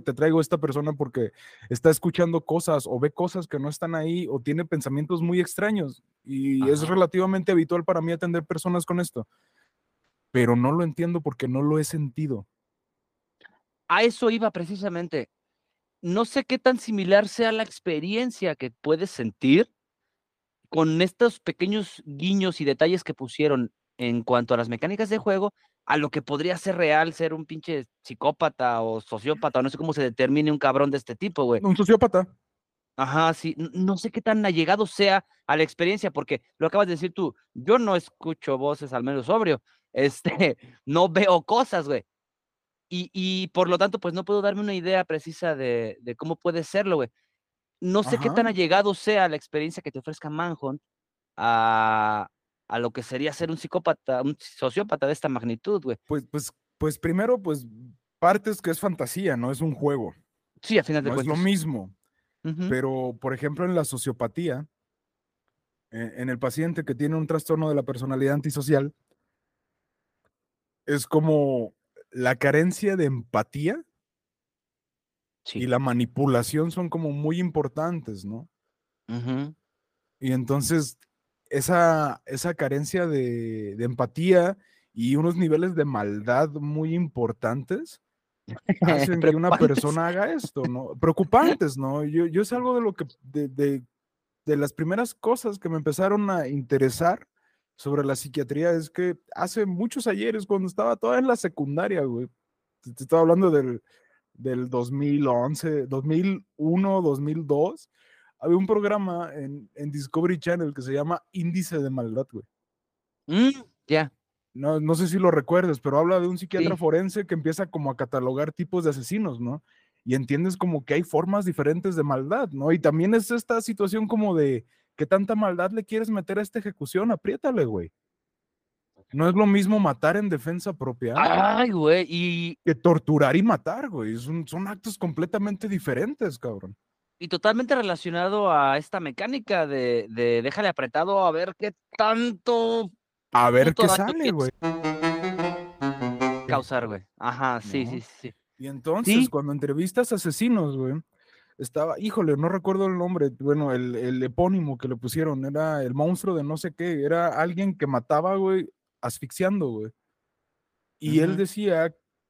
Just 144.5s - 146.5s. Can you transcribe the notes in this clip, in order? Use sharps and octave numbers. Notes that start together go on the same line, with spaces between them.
E3
D#3
E3
F#3
E3
F3
C#3
B2
C3